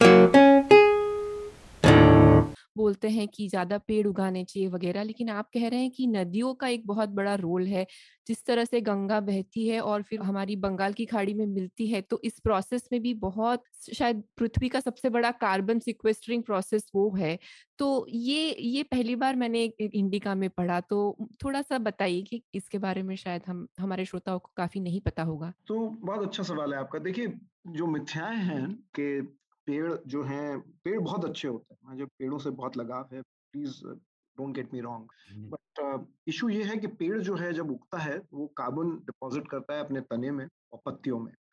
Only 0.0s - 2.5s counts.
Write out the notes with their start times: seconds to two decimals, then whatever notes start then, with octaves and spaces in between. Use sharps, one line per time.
0.01 F#3 A#3
0.34 C#4
0.71 G#4
1.84 D#2 A2 D3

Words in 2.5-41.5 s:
बोलते हैं कि ज़्यादा पेड़ उगाने चाहिए वगैरह, लेकिन आप कह रहे हैं कि नदियों का एक बहुत बड़ा रोल है, जिस तरह से गंगा बहती है और फिर हमारी बंगाल की खाड़ी में मिलती है तो इस प्रोसेस में भी बहुत शायद पृथ्वी का सबसे बड़ा कार्बन सिक्वेस्टरिंग प्रोसेस वो है। तो ये ये पहली बार मैंने इंडिका में पढ़ा तो थोड़ा सा बताइए कि इसके बारे में शायद हम, हमारे श्रोताओं को काफ़ी नहीं पता होगा। तो बहुत अच्छा सवाल है आपका। देखिए, जो मिथ्याएँ हैं कि पेड़ जो हैं पेड़ बहुत अच्छे होते हैं। मुझे पेड़ों से बहुत लगाव है please don't get me wrong but issue ये है कि पेड़ जो है जब उगता है वो कार्बन डिपॉजिट करता है अपने तने में और पत्तियों में।